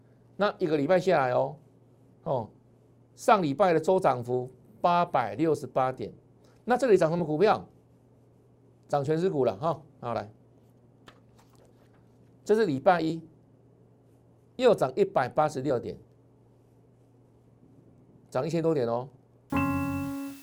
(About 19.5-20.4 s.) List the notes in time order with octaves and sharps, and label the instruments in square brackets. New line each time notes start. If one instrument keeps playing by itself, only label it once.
[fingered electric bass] F#1 F2 C4 [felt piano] C#4 C6 E7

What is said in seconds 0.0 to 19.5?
那一个礼拜下来哦，哦，上礼拜的周涨幅八百六十八点。那这里涨什么股票？涨全市股了哈。好来，这是礼拜一，又涨一百八十六点，涨一千多点哦。